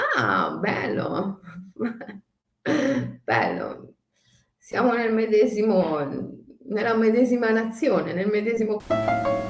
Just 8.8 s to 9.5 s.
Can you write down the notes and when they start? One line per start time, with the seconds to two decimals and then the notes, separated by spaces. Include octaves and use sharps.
8.90 A2 E5
9.08 F5
9.25 C#5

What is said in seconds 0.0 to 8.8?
Ah, bello, bello. Siamo nel medesimo, nella medesima nazione, nel medesimo